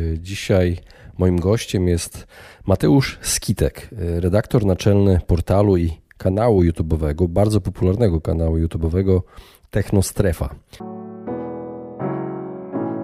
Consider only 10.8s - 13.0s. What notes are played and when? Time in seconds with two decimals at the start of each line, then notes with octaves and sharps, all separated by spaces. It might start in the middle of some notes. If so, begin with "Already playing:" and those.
Already playing: A2 F#3 A3 F#4
11.26 E1 E2 E3 B3
11.99 C#2 C#3 F#3 C#4 E4
12.73 B1 A2 E3 C#4